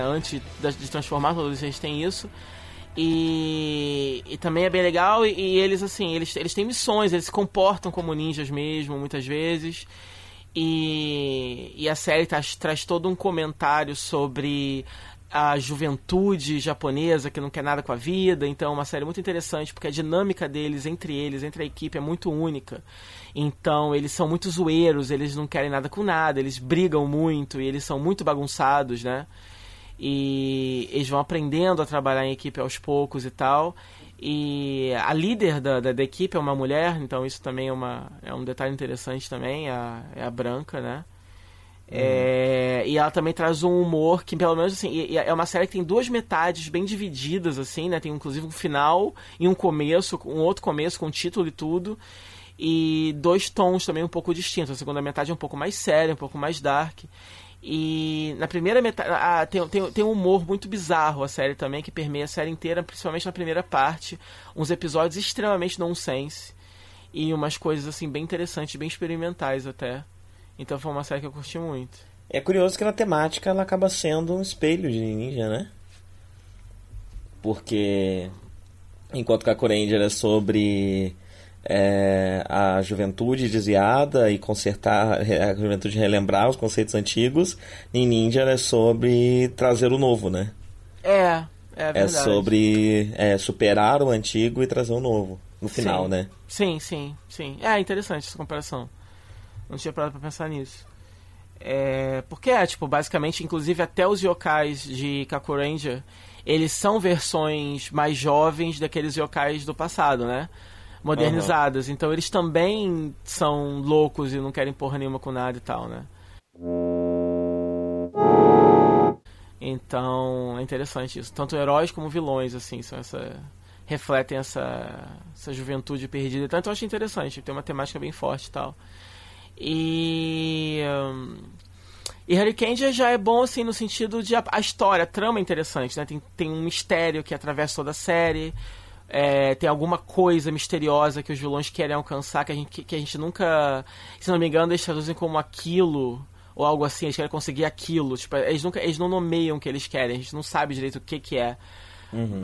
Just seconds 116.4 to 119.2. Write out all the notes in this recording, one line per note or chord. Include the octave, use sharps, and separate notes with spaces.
F2
E2 A#2 D3 F#3 A3 G#4